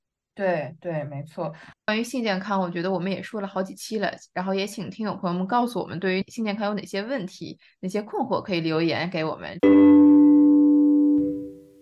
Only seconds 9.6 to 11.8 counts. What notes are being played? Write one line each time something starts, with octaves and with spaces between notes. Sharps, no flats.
D4 G4 B4